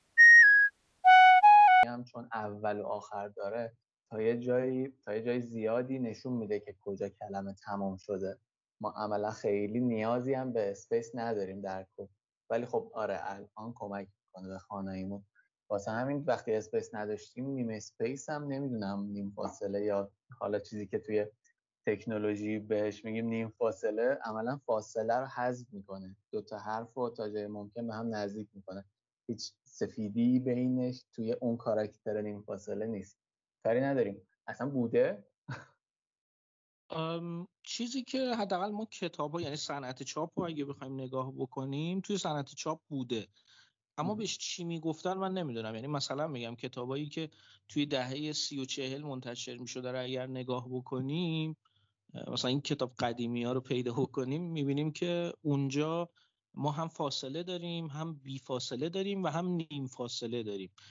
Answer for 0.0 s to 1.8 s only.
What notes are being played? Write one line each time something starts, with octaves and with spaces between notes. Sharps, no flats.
A#6
G#6
F#5
G#5
F#5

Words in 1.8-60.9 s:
هم چون اول و آخر داره تا یه جایی تا یه جای زیادی نشون میده که کجا کلمه تمام شده. ما عملا خیلی نیازی هم به space نداریم در کد ولی خب آره الان کمک می‌کنه به خواناییمون واسه همین وقتی space نداشتیم نیم space هم نمی‌دونم نیم فاصله یا حالا چیزی که توی تکنولوژی بهش میگیم نیم فاصله عملا فاصله رو حذف می‌کنه. دو تا حرف رو تا جای ممکن به هم نزدیک می‌کنه. هیچ سفیدی بینش توی اون کاراکتر نیم فاصله نیست. کاری نداریم. اصلا بوده؟ چیزی که حداقل ما کتاب ها یعنی صنعت چاپ رو اگه بخوایم نگاه بکنیم توی صنعت چاپ بوده. اما بهش چی می‌گفتن من نمی‌دونم. یعنی مثلا میگم کتابایی که توی دهه سی و چهل منتشر می‌شده رو اگر نگاه بکنیم مثلا این کتاب قدیمی ها رو پیدا بکنیم می‌بینیم که اونجا ما هم فاصله داریم هم بی فاصله داریم و هم نیم فاصله داریم.